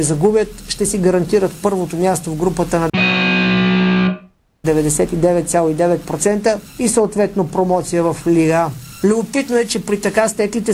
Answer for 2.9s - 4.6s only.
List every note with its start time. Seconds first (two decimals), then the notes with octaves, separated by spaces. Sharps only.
2.94 F#3 D#5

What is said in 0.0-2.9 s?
загубят, ще си гарантират първото място в групата на